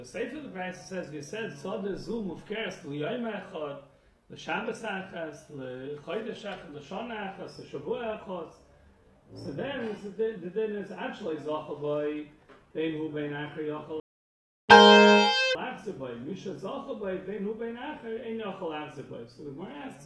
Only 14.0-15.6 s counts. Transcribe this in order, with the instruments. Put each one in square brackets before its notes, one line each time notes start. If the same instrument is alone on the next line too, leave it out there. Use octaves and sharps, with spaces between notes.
[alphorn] G#3 [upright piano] A#4 G#5 G6 [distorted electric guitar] C5 [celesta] F5 A#5 C6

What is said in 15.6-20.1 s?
Achzer Boy, Misha Boy, Bein Hu Bein Acher, Ein Yochel Achzer Boy. So the Gemara asks,